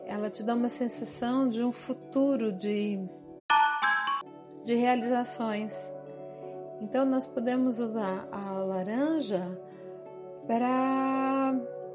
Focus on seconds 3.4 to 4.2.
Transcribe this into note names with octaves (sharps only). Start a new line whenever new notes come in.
A5 A#5 D6 F#6 A6
G#5 C6 E6 G6 G#6
C#6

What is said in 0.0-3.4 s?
ela te dá uma sensação de um futuro de,